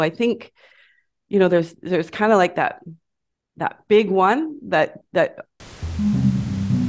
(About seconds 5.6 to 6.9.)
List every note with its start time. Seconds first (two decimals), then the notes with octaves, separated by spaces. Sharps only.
5.82 E2
5.99 G#3
6.13 C3 G3 C4
6.34 D#1 A1
6.48 G2
6.70 B2 F#3 B3